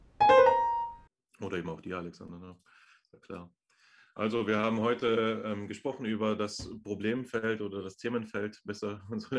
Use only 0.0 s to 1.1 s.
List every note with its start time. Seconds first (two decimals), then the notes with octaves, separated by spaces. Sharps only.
0.20 G#5
0.29 C5
0.38 B4
0.46 A#5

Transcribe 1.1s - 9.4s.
Oder eben auch die, Alexander, ne? ja klar. Also wir haben heute ähm, gesprochen über das Problemfeld oder das Themenfeld, besser, man soll